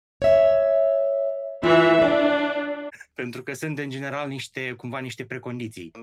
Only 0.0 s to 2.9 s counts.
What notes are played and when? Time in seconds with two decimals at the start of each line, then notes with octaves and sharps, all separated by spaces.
0.22 C#5 E5
1.64 E3 F4 E5
2.02 D4 D5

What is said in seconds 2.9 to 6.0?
pentru că sunt în general niște, cumva niște precondiții.